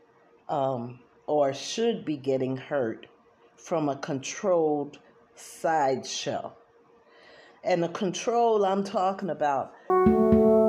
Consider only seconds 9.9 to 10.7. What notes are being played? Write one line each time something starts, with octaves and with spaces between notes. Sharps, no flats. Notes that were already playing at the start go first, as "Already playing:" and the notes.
Already playing: F#4
A3
A3